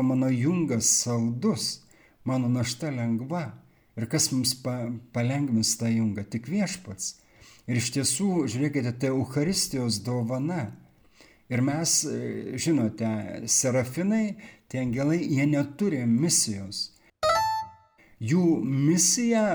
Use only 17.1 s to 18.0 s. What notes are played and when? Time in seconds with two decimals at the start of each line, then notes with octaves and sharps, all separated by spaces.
17.23 D#5
17.29 E5
17.35 A5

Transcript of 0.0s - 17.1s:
mano jungas saldus, mano našta lengva. Ir kas mums pa, palengvins tą jungą? Tik viešpats. Ir iš tiesų, žiūrėkite, tai Euharistijos dovana. Ir mes, e, žinote, serafinai, tie angelai, jie neturi misijos.